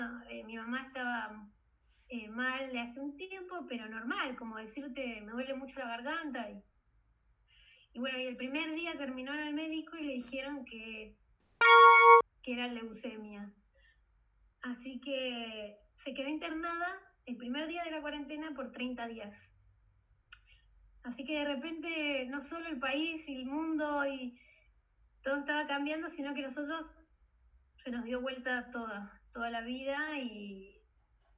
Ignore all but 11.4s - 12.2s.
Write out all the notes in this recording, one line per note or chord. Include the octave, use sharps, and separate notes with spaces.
A#4 C#6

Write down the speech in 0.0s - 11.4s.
eh, mi mamá estaba eh, mal de hace un tiempo, pero normal, como decirte, me duele mucho la garganta. Y, y bueno, y el primer día terminó en el médico y le dijeron que,